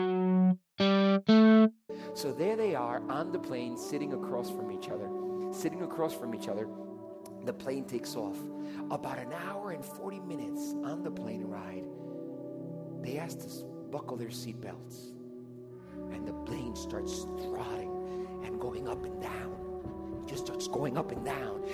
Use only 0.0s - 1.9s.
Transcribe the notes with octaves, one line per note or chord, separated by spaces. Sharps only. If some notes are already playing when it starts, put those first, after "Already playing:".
Already playing: F#3
G3
A3